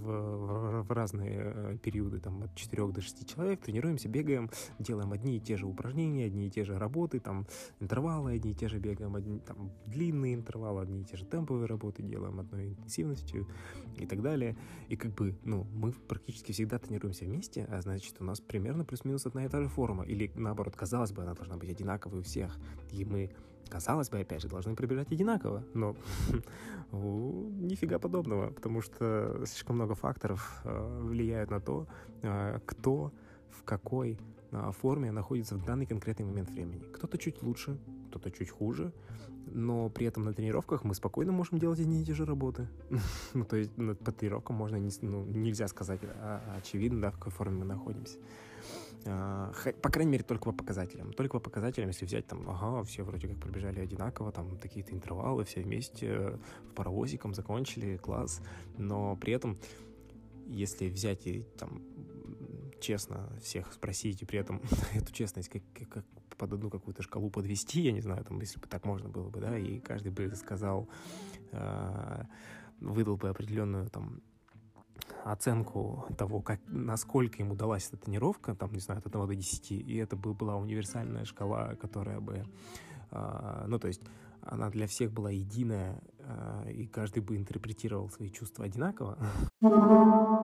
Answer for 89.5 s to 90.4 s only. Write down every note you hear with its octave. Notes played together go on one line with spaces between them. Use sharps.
A3
G#4
G#3
A3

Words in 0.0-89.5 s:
в, в разные э, периоды там от 4 до 6 человек тренируемся, бегаем, делаем одни и те же упражнения, одни и те же работы, там интервалы одни и те же бегаем, одни, там длинные интервалы, одни и те же темповые работы делаем одной интенсивностью и так далее. И как бы, ну, мы практически всегда тренируемся вместе, а значит, у нас примерно плюс-минус одна и та же форма. Или наоборот, казалось бы, она должна быть одинаковой у всех. И мы, казалось бы, опять же, должны пробежать одинаково. Но нифига подобного, потому что слишком много факторов э, влияют на то, э, кто в какой форме находится в данный конкретный момент времени. Кто-то чуть лучше, кто-то чуть хуже, но при этом на тренировках мы спокойно можем делать одни и те же работы. ну, то есть по тренировкам можно, ну, нельзя сказать а, очевидно, да, в какой форме мы находимся. А, по крайней мере, только по показателям. Только по показателям, если взять там, ага, все вроде как пробежали одинаково, там какие-то интервалы, все вместе, в паровозиком закончили, класс. Но при этом, если взять и там честно всех спросить и при этом эту честность как, как под одну какую-то шкалу подвести, я не знаю, там, если бы так можно было бы, да, и каждый бы сказал, э, выдал бы определенную там оценку того, как, насколько ему далась эта тренировка, там, не знаю, от 1 до 10, и это бы была универсальная шкала, которая бы, э, ну, то есть она для всех была единая, и каждый бы интерпретировал свои чувства одинаково,